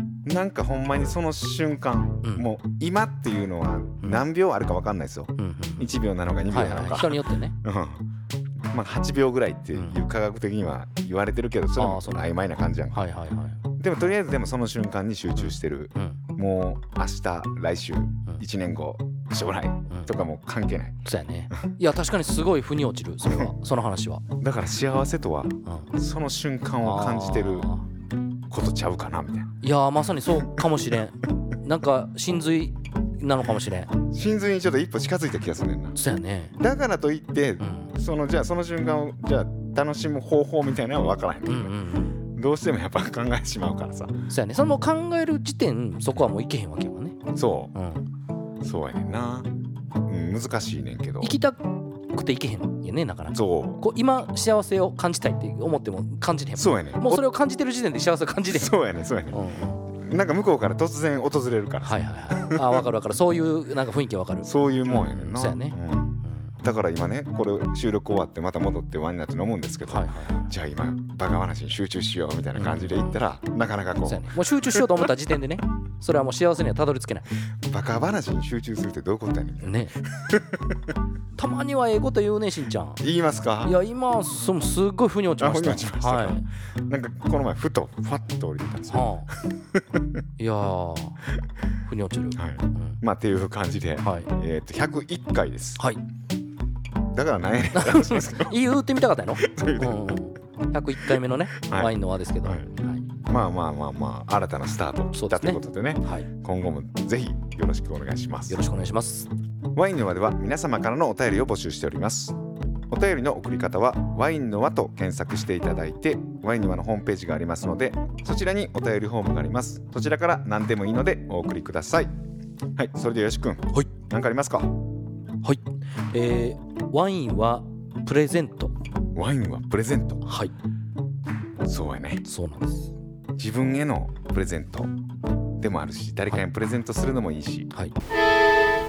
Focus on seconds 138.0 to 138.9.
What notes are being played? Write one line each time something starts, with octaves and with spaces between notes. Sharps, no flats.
E4 G#4 A4 A5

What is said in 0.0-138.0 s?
なんかほんまにその瞬間、うん。もう今っていうのは何秒あるか分かんないですよ、うんうんうん。1秒なのか2秒はいはい。なのか、人によってね。うん。まあ8秒ぐらいっていう科学的には言われてるけどそれも曖昧な感じやんか。はいはいはい。でもとりあえずでもその瞬間に集中してる、うん。もう明日来週、1年後 将来うんとかもう関係ないそうやね。いや、確かにすごい腑に落ちる、それは。その話は。だから幸せとはうん。その瞬間を感じてるあことちゃうかなみたいなーいやー、まさにそうかもしれん。なんか、真髄なのかもしれん。真髄にちょっと一歩近づいた気がするねんなそうやね。だからといって、うん。そのじゃあその瞬間をじゃあ楽しむ方法みたいなのは分からへん、うんうんうん。どうしてもやっぱ考えてしまうからさそうやね。その考える時点、そこはもういけへんわけよね。そうん。うそうやねんな、うん、難しいねんけど行きたくて行けへんよね、なかなか。そうこう今、幸せを感じたいって思っても感じれへん。そうやねんもうそれを感じてる時点で幸せを感じれへん。そうやねんそうやねうんなんか向こうから突然訪れるからさはいはいはい。あー、わかるわかる。そういうなんか雰囲気わかる。そういうもんやねんな、そうやねんうんだから今ねこれ収録終わってまた戻ってワンになって飲むんですけど、はいはいはい。じゃあ今バカ話に集中しようみたいな感じで言ったら、なかなかこそうやね。もう集中しようと思った時点でね、それはもう幸せにはたどり着けない。うバカ話に集中するってどういうことやねんね。たまにはええこと言うね、しんちゃん。言いますか？いや、今、そのすっごい腑に落ちました。ちましたはい。なんかこの前ふとファッと降りてたんですよ、はあ。いやー、腑に落ちる。はいうんまあっていう感じで、はい。えー、と101回ですはい。だから何やね言ってみたかったやろ？うん 101回目のね、はい。ワインの輪ですけど。ははい。い。まあまあまあまあ新たなスタート。を切ったということでね。はい。今後もぜひよろしくお願いします。よろしくお願いします。ワインの輪では皆様からのお便りを募集しております。お便りの送り方はワインの輪と検索していただいてワインの輪のホームページがありますのでそちらにお便りフォームがあります。そちらから何でもいいのでお送りください。はいそれでよし君。はい。何かありますか？はい。えー、ワインはプレゼントワインはプレゼント。はい。そうやね。そうなんです。自分へのプレゼントでもあるし誰かにプレゼントするのもいいしはい。